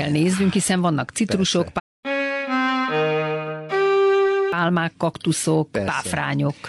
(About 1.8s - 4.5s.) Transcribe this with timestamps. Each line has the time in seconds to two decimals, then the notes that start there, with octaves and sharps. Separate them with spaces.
2.05 C#4
2.49 C4
2.90 D#3
3.70 G4